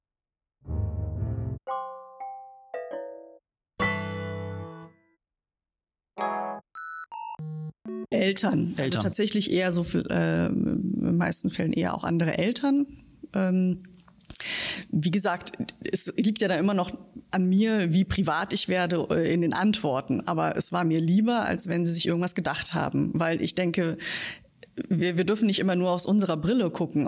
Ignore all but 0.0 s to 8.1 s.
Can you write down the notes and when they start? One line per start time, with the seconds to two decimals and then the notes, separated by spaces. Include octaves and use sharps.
0.65 G1 D#2 G#2
1.15 C2 F2 A2 C3
1.67 C5 G5 C6 D6
2.20 G5
2.74 A4 B4 D5 E5 F5
2.91 E4 C#5 D5
3.80 G2 E3 G3 A4 B4 C#6 B6
6.18 E3 F#3 G#3 G#4
6.75 E6 F#6
7.12 A5 A#5
7.39 D#3
7.86 A3 F#4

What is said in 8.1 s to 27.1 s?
Eltern. Also Eltern. Also tatsächlich eher so, äh, in den meisten Fällen eher auch andere Eltern. Ähm, wie gesagt, es liegt ja da immer noch an mir, wie privat ich werde äh, in den Antworten. Aber es war mir lieber, als wenn sie sich irgendwas gedacht haben. Weil ich denke, wir, wir dürfen nicht immer nur aus unserer Brille gucken.